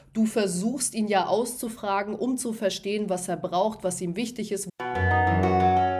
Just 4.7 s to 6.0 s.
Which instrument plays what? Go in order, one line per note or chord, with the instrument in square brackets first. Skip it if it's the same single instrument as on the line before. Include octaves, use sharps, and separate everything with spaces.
[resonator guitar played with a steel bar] B2
[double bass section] F#2 [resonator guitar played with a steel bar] B3
[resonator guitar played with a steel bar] D#4
[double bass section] F#2 [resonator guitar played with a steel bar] E3
[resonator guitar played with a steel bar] F#4
F#3
C#4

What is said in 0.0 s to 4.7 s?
Du versuchst ihn ja auszufragen, um zu verstehen, was er braucht, was ihm wichtig ist,